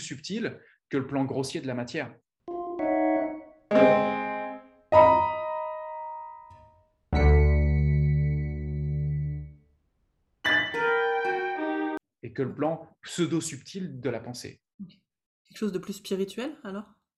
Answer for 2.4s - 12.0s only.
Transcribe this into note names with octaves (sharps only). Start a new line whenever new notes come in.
F4
D#4 C#5 E5 F#5
G#3 C4
D#5 A#5 B5
D2 D3 B6 C#7
A6 B6 F#7
A#4 B4 G5
F#4
D#4 G4